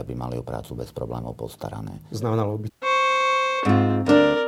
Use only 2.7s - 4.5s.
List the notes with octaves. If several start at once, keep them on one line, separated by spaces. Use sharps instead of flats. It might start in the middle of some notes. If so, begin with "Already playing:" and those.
C5 C#6
G#2 C4 F4
D2 D4 A#4 D5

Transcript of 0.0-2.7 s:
by mali o prácu bez problémov postarané. Znamenalo by